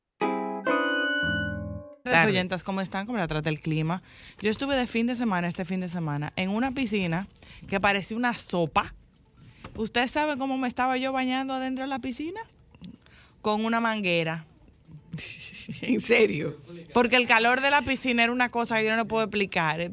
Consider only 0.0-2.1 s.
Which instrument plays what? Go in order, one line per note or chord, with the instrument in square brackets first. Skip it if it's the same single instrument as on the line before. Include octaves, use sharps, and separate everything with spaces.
[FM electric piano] G3 [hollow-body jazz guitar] C4 E4 G#4
[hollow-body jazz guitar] C#4 D4 C5 [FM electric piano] E4 B4 D#6 [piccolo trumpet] F#6
[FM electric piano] E2 G#2